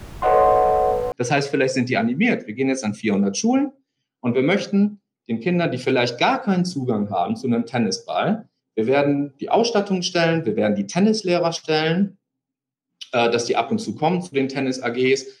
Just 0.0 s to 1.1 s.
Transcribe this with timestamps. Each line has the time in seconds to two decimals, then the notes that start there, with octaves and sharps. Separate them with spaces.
0.22 A4 B4 C#5 D#5 F#5 C6